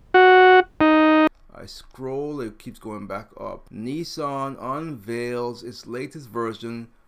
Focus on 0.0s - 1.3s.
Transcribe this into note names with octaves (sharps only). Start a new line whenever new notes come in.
F#4
D#4